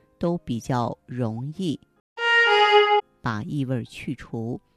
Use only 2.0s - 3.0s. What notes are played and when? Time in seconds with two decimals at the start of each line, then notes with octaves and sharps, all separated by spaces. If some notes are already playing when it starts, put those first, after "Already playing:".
2.19 A#4
2.49 G#4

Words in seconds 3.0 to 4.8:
把异味去除，